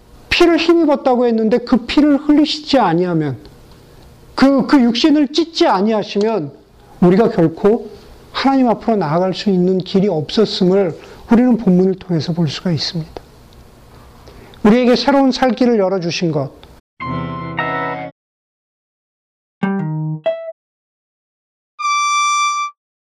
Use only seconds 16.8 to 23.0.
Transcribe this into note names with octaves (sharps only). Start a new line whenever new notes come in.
E2 C3 E3 C6
C#4 B4 D#5 E5 F#5 A#5
G3
D#3
E5
D6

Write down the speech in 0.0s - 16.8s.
피를 힘입었다고 했는데 그 피를 흘리시지 아니하면 그, 그 육신을 찢지 아니하시면 우리가 결코 하나님 앞으로 나아갈 수 있는 길이 없었음을 우리는 본문을 통해서 볼 수가 있습니다. 우리에게 새로운 살 길을 열어주신 것,